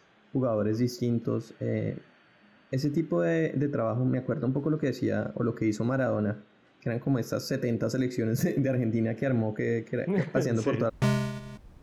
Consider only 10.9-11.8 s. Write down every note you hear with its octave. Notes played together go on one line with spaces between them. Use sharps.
C3 G#3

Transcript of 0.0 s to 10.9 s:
jugadores distintos. Eh, ese tipo de, trabajo me acuerda un poco lo que decía o lo que hizo Maradona, que eran como estas 70 selecciones de Argentina que armó, que, que paseando por toda